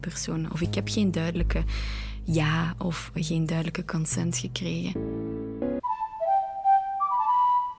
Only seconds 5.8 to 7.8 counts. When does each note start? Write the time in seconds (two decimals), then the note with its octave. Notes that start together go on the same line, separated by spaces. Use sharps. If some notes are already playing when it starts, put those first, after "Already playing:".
5.84 B5
5.89 A5
6.20 E5
6.26 G5
6.64 G5
7.00 D6
7.10 B5
7.19 A5
7.27 B5